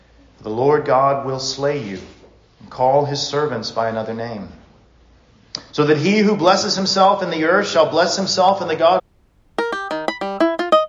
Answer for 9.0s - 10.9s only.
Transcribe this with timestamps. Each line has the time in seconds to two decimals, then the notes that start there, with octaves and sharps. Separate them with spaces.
9.58 A#4
9.72 G4
9.91 D#3
10.08 B5
10.21 G3
10.40 E4
10.59 F4
10.72 D#5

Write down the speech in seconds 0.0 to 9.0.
For the Lord God will slay you and call his servants by another name. So that he who blesses himself in the earth shall bless himself in the God